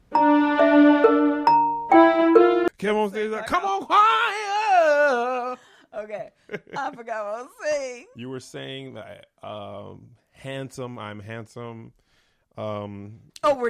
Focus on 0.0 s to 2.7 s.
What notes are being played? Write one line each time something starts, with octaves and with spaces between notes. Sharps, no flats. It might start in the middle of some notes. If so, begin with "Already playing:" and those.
D4 A#5
E5
A#4
A#5
E4 G5
F4 A#4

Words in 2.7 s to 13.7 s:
KevOnStage.com. Come on, choir. okay, I forgot what I was saying. You were saying that um, handsome. I'm handsome. Um, Oh, we're